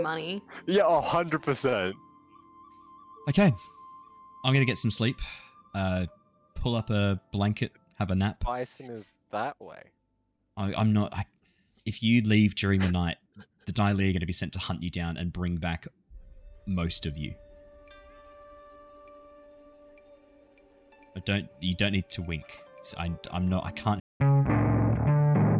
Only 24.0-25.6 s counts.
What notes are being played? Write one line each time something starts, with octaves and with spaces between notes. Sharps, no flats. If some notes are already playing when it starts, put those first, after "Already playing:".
C#3
C2 A2 D4
D1 A#1
D3
A2 D#3 G3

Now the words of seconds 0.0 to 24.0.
money. Yeah, a hundred percent. Okay, I'm gonna get some sleep. Uh, pull up a blanket, have a nap. Bison is that way. I, I'm not. I, if you leave during the night, the Dai Li are going to be sent to hunt you down and bring back most of you. But don't you don't need to wink. It's, I, I'm not. I can't